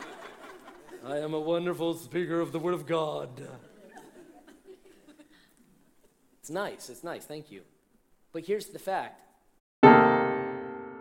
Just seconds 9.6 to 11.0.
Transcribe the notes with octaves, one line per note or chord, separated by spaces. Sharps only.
C3 D#3 A#3 A4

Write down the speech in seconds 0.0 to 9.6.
I am a wonderful speaker of the Word of God. It's nice, it's nice, thank you. But here's the fact